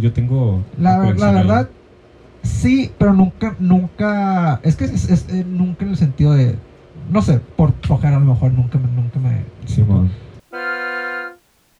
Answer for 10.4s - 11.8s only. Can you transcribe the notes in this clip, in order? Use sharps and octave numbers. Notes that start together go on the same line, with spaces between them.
B3 F4 C5 F6